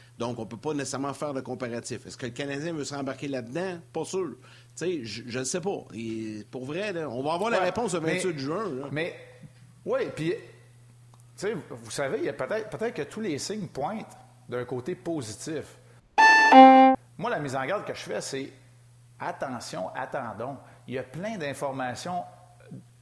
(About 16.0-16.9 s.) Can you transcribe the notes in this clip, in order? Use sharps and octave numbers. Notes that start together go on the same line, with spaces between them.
A5
C4